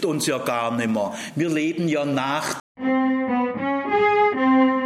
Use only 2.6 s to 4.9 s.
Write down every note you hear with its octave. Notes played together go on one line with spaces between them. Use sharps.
C4
B3
C#4
G#4
C4